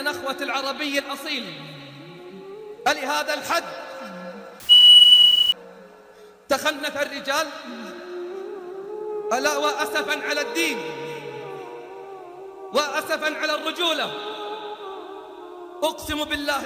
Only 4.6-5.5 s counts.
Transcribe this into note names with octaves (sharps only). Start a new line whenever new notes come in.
F#7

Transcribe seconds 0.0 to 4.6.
نخوة العربي الأصيل؟ ألهذا الحد؟